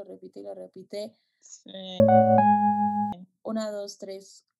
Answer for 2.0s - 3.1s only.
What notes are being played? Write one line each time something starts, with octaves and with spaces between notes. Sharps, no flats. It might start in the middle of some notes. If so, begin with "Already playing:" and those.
Already playing: A2 A3 C#5 D5
F#5
G#3 G#5